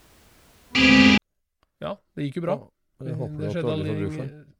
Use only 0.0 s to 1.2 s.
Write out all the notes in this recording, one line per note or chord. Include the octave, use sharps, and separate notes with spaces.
D2 G#3 B3 C4 G4 G#4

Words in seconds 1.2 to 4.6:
Ja, det gikk jo bra. Ja, det håper det skjedde aldri aldri.